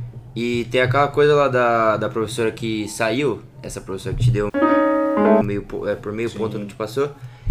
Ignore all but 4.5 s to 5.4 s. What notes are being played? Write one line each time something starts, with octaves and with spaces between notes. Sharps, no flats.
C#4
D#4
C#4
G#3
A3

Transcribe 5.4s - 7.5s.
meio, é, por meio Sim. ponto não te passou.